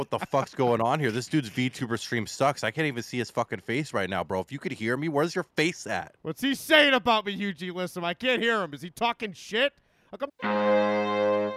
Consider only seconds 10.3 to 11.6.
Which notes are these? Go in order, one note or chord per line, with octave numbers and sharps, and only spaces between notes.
G#2 C5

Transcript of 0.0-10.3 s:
what the fuck's going on here. This dude's VTuber stream sucks. I can't even see his fucking face right now, bro. If you could hear me, where's your face at? What's he saying about me, Eugene Listen, I can't hear him. Is he talking shit? How come